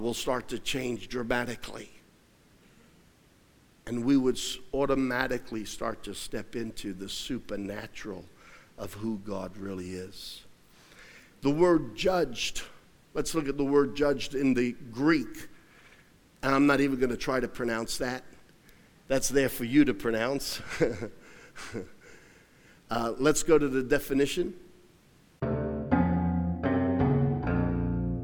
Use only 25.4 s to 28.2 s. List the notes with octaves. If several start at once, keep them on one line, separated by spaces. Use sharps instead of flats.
D2 C3
E2 F3 B3 C#4
F#2 C3
G1 D#2 C#3 B3
A#1 F2